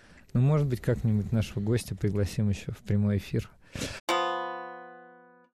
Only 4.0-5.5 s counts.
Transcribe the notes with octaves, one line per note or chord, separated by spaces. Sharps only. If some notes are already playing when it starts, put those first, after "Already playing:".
F3 B3